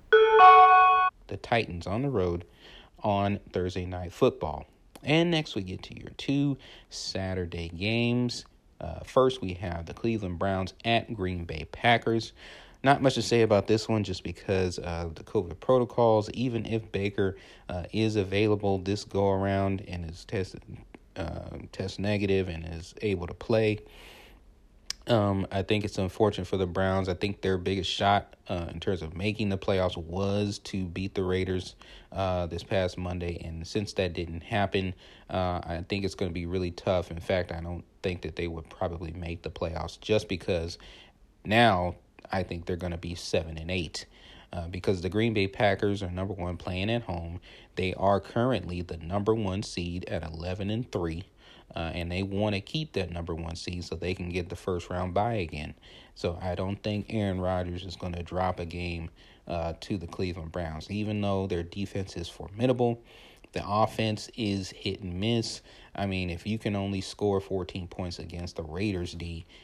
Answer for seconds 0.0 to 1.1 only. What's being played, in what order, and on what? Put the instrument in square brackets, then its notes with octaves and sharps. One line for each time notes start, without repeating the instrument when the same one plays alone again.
[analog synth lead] A4 [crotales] F#6
[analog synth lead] F#5 [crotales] C#6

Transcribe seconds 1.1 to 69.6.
the Titans on the road on Thursday Night Football. And next we get to your two Saturday games. Uh, first, we have the Cleveland Browns at Green Bay Packers. Not much to say about this one just because of the COVID protocols. Even if Baker uh, is available this go around and is tested uh, test negative and is able to play, um, I think it's unfortunate for the Browns. I think their biggest shot uh, in terms of making the playoffs was to beat the Raiders uh, this past Monday, and since that didn't happen, uh, I think it's going to be really tough. In fact, I don't think that they would probably make the playoffs just because now I think they're going to be seven and eight. Uh, because the Green Bay Packers are number one playing at home. They are currently the number one seed at 11 and 3 uh, and they want to keep that number one seed so they can get the first round bye again. So I don't think Aaron Rodgers is going to drop a game uh, to the Cleveland Browns, even though their defense is formidable. The offense is hit and miss. I mean, if you can only score 14 points against the Raiders D,